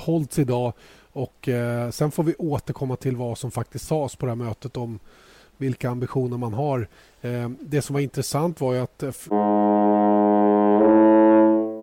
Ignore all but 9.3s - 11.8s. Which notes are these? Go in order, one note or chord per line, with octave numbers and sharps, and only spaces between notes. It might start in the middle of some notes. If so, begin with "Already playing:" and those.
Already playing: G#2
A2